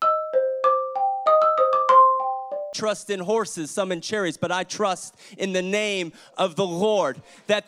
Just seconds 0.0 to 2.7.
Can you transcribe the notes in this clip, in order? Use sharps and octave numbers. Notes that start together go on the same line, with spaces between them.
D#5 E6
C5
C5 D6
G5
D#5 D#6
E6
C5 D#6
D6
C5 C6
G5
D5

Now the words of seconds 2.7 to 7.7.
trust in horses, some in chariots, but I trust in the name of the Lord. That